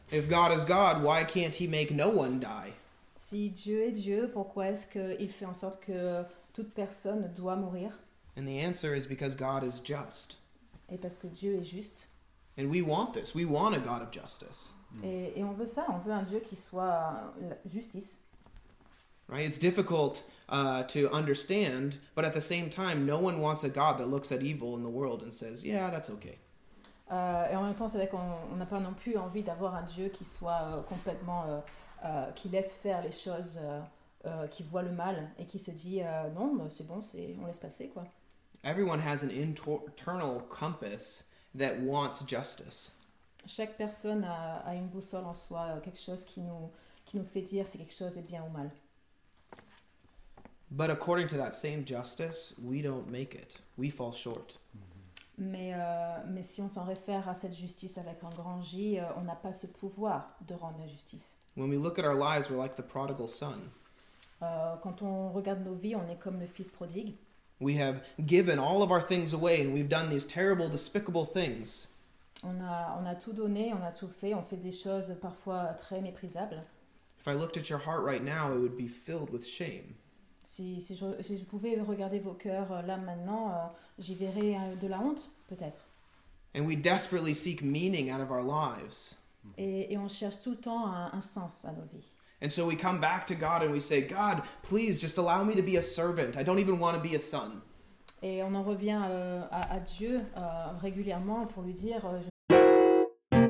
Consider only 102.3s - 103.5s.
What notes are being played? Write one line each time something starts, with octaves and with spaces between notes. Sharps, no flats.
E4 F#4 G#4 A#4 C5 F#5
C3 A#3